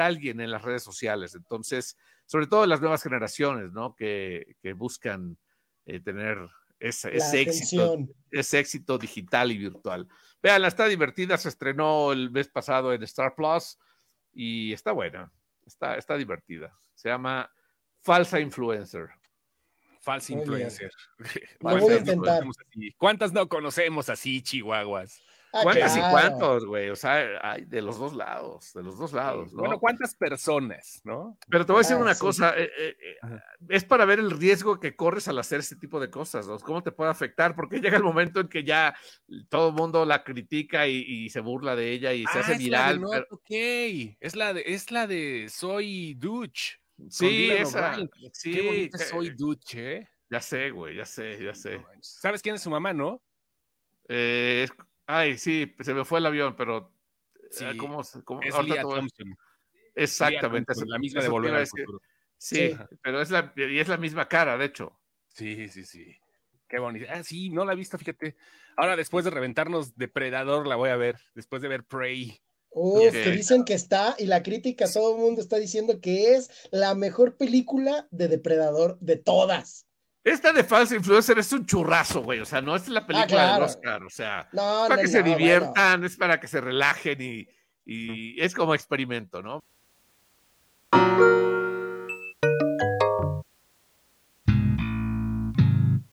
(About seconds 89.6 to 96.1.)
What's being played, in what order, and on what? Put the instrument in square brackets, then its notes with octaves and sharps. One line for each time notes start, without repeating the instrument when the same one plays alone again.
[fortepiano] A#2 F#3
[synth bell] F#4 A#4 F6
E7
[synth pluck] D3 A#4 D5 F#6 D#7
D4 D#5
G#2 B4 F#5 G#6
G#4 C5 D#5 A#5 C#6 D6
F#2 D3
[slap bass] C2 G#2 B2 G#3
A1
G#2 C3 D#3 F#3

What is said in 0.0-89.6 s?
alguien en las redes sociales. Entonces, sobre todo las nuevas generaciones, ¿no? Que, que buscan eh, tener ese, La ese éxito, ese éxito digital y virtual. Veanla, está divertida, se estrenó el mes pasado en Star Plus y está buena, está, está divertida. Se llama Falsa Influencer. Bien. influencer. Lo voy a ¿Cuántas no intentar. conocemos así? ¿Cuántas no conocemos así, chihuahuas? Ah, ¿Cuántos y cuántos, güey? O sea, hay de los dos lados, de los dos lados, ¿no? Bueno, ¿cuántas personas, no? Pero te voy a decir Ah, una sí. cosa, eh, eh, eh, es para ver el riesgo que corres al hacer este tipo de cosas, ¿no? cómo te puede afectar, porque llega el momento en que ya todo el mundo la critica y, y se burla de ella y se Ah, hace viral. Pero- OK. Es la de, es la de Soy Duch. sí, esa, sí, Qué bonita que- es Soy Duch, ¿eh? ya sé, güey, ya sé, ya sé. ¿Sabes quién es su mamá, no? Eh, ay, sí, se me fue el avión, pero Sí, eh, ¿cómo, se- cómo- Es Thompson. Exactamente, Lea Thompson, la misma de Volver al decir. Futuro. Sí, Sí. pero es la, y es la misma cara, de hecho. Sí, sí, sí. Qué bonita. Ah, sí, no la he visto, fíjate. Ahora, después de reventarnos Depredador, la voy a ver. Después de ver Prey. Uf, que dicen que está, y la crítica, todo el mundo está diciendo que es la mejor película de Depredador de todas. Esta de Falsa Influencer es un churrazo, güey. O sea, no es la película claro. del Oscar. O sea, No, para no, que se no, diviertan, es para que se relajen y, y es como experimento, ¿no?